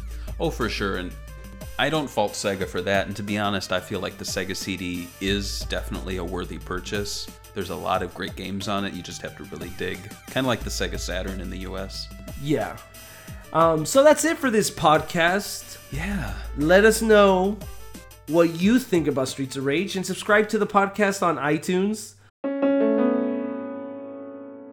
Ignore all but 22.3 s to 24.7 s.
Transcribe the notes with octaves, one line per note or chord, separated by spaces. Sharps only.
C#4
C#4
A3
B3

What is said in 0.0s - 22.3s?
Oh, for sure. And I don't fault Sega for that. And to be honest, I feel like the Sega CD is definitely a worthy purchase. There's a lot of great games on it. You just have to really dig. Kind of like the Sega Saturn in the US. Yeah. Um, so that's it for this podcast. Yeah. Let us know what you think about Streets of Rage and subscribe to the podcast on iTunes,